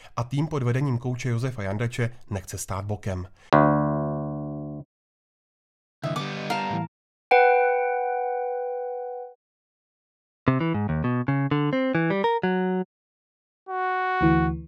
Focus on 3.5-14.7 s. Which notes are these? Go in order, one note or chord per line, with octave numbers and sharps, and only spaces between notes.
D2
C2 D3 E3 D#5 E5
G3 B3 D6
A#4 F5 A5
A2 E3
B4 F#5 G5
C3
E3
G#2
D#2
B2
C#3
D3
C4
E3
G3
A#4
F#3
F#4
D2 E3